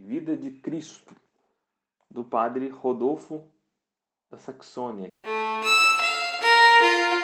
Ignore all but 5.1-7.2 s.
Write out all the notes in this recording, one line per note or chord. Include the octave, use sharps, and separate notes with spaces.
A3
E6
F5
A#4
F4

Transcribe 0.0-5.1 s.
Vida de Cristo, do padre Rodolfo da Saxônia,